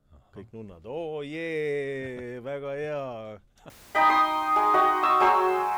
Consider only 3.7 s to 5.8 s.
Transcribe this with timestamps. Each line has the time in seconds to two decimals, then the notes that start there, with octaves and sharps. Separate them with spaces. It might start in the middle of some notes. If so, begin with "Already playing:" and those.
3.95 D#4 D#5 G5 B5
4.09 D#4 C6 D#6
4.56 G#3
4.74 F#4 D#5 G5
5.03 C#6 E6
5.20 F#3 G#3 C5 E6